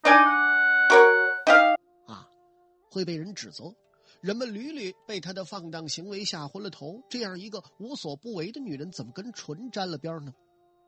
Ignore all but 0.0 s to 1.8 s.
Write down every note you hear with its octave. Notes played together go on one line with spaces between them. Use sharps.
D4 D#4 D5 G#5
F#5
F#4 A#4 C#5
D#4 G4 F5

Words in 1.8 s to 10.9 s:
啊，会被人指责，人们屡屡被她的放荡行为吓昏了头。这样一个无所不为的女人，怎么跟纯沾了边呢？